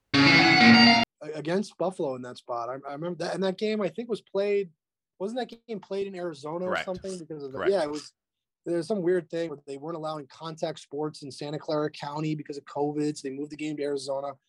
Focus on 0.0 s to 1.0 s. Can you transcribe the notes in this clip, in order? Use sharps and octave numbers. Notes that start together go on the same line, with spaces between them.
C#3
E3
F#5
A#2
A#5
F5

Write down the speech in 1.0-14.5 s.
against Buffalo in that spot. I, I, remember that, and that game I think was played. Wasn't that game played in Arizona Correct. or something? Because of the, Correct. yeah, it was. There's some weird thing where they weren't allowing contact sports in Santa Clara County because of COVID. So they moved the game to Arizona.